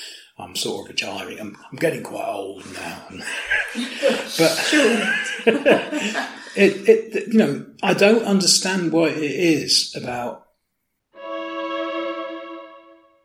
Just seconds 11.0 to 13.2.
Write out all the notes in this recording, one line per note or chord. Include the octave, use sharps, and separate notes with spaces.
E4 C#5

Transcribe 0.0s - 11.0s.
I'm sort of retiring. I'm, I'm getting quite old now. but it, it, you know, I don't understand what it is about